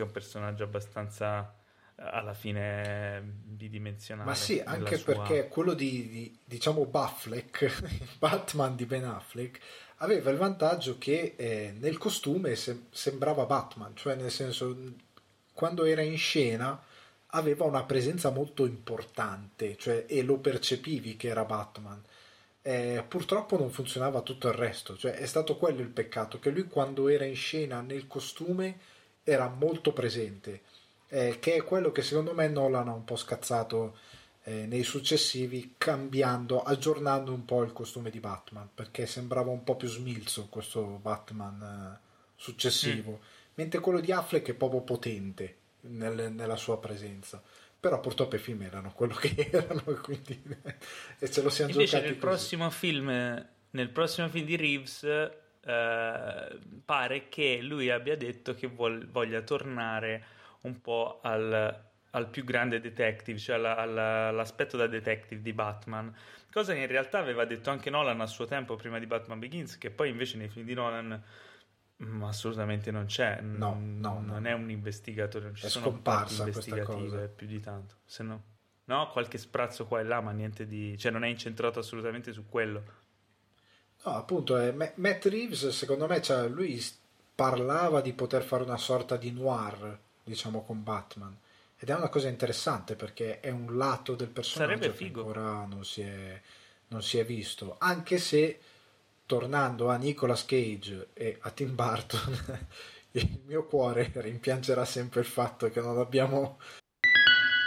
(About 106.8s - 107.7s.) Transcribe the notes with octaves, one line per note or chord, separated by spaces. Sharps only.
B6
G#6
F#6